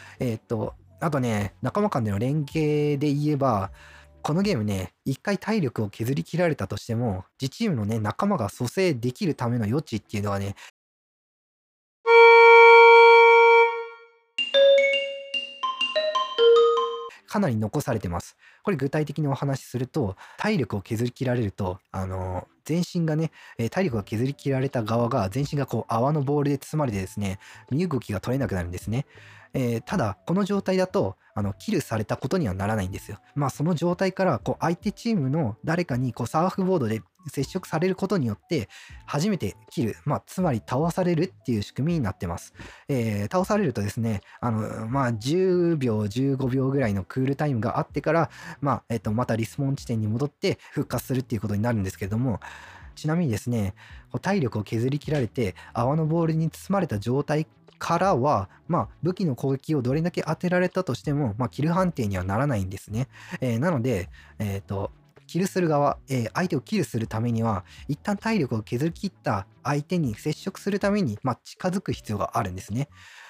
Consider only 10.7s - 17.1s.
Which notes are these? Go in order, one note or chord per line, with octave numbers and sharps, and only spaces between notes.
A#4 C#6
F7
C#5
C#7
F7
F7
C6
F7
D#5
C6
A#4
D#6
C6